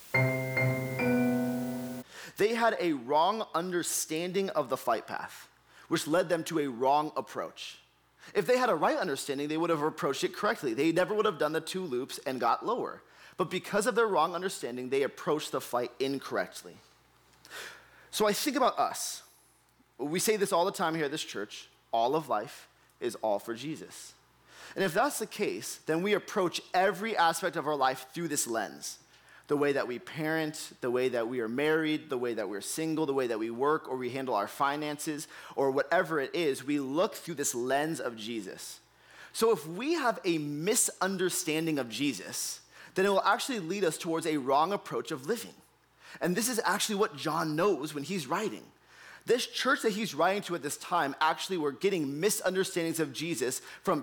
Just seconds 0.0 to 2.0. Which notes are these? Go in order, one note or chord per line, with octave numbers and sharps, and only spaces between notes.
C3 C7
C3 C7
B3 D7